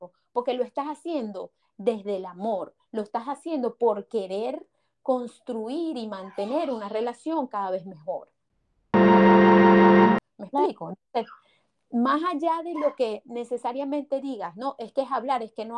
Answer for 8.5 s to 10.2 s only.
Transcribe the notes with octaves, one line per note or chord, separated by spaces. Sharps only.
G3 A3 F4 C5 A#5